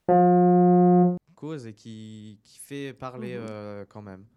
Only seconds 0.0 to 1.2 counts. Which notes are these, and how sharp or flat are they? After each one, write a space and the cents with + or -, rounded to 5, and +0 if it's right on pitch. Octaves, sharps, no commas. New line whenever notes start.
F3 +35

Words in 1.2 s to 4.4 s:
cause et qui, qui fait parler Mhm. euh, quand même.